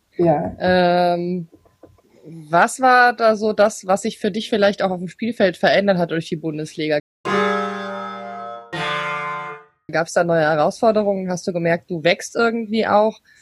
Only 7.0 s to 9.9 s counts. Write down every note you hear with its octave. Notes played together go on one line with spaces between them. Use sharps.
A#2 G3 G#4 C6
D3 F3 A#6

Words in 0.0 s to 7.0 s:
Ja. Ähm, was war da so das, was sich für dich vielleicht auch auf dem Spielfeld verändert hat durch die Bundesliga?